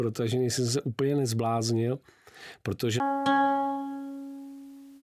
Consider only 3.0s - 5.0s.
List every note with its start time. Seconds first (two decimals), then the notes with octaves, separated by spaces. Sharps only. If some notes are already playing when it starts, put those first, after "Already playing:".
Already playing: C#4
3.26 C#4